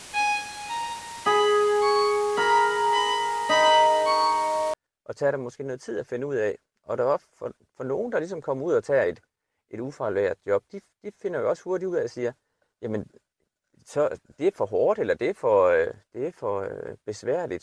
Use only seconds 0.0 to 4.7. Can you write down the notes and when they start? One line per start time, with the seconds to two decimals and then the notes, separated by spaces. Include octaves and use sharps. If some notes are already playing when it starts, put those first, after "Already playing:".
0.14 G#5
0.69 A#5
1.26 G#4 B5
1.82 C#6
2.37 A#4 B5
2.93 B5
3.49 D#4 B5
4.06 C#6